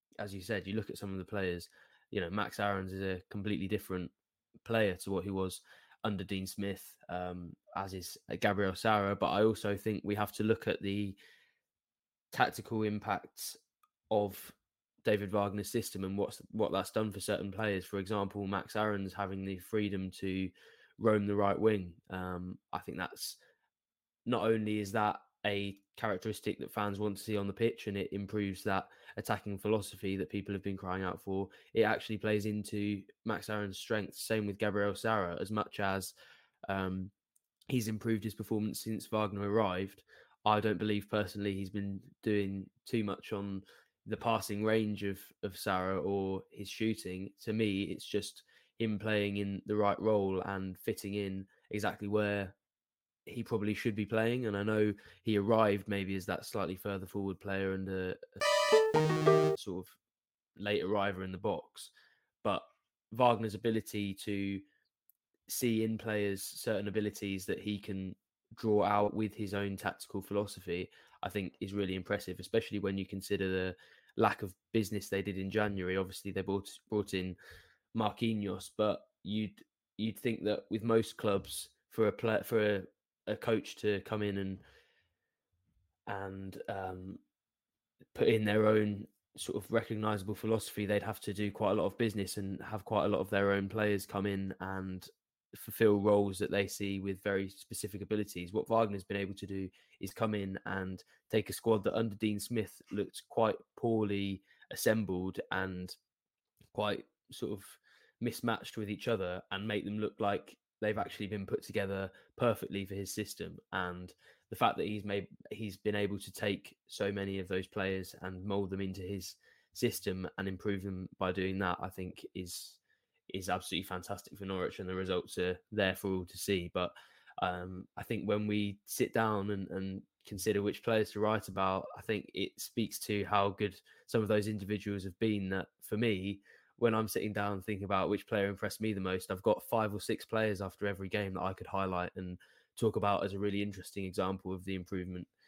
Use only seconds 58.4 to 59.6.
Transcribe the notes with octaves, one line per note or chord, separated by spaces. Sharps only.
D5 D#5 B5
A4
D#3 A#4 A#5
F#4
G4 A#4 E5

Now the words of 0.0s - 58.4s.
as you said, you look at some of the players. You know, Max Aarons is a completely different player to what he was under Dean Smith, um, as is Gabriel Sara. But I also think we have to look at the tactical impacts of David Wagner's system and what's what that's done for certain players. For example, Max Aarons having the freedom to roam the right wing. Um, I think that's not only is that a characteristic that fans want to see on the pitch and it improves that attacking philosophy that people have been crying out for. It actually plays into Max Aarons' strengths. Same with Gabriel Sara, as much as um, he's improved his performance since Wagner arrived. I don't believe personally he's been doing too much on the passing range of of Sara or his shooting. To me, it's just him playing in the right role and fitting in exactly where he probably should be playing. And I know he arrived maybe as that slightly further forward player and a, a